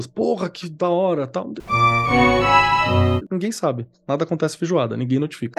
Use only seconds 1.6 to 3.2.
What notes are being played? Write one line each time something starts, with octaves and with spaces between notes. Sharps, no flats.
A#2 D6
G#1 C#3 B3 F#4 C#6
G#5 B5 E6
F#2 B2 D#5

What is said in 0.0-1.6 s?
Porra, que da hora, tal.